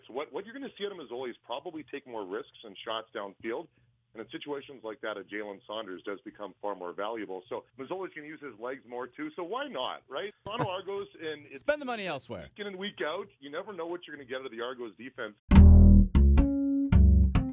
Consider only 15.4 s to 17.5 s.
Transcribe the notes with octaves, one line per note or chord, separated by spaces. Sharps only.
D#1 G3
C#2
C#4
C#2 F#2
C4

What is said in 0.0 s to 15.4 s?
So what, what you're going to see out of Masoli is probably take more risks and shots downfield. And in situations like that, a Jalen Saunders does become far more valuable. So Masoli can use his legs more too. So why not, right? Toronto Argos and it's spend the money elsewhere. Week in and week out, you never know what you're going to get out of the Argos defense.